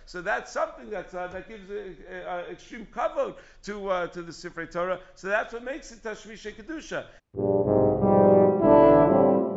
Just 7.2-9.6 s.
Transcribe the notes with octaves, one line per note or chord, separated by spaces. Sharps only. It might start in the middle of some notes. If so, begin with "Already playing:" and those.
A#1 G2
B1 G#2 C3
G#2 B2 F3 G3
A1 B2 D3 E3 D4 E4
A2 G3 C4 C#4 E4 F4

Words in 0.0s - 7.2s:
So that's something that's, uh, that gives extreme kavod to to the Sefer Torah. So that's what makes it Tashmisha Kedusha.